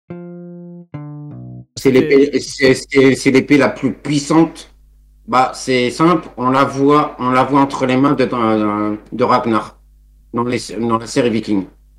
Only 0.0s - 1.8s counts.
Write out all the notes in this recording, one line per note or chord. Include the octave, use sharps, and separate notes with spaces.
F3
D3
B1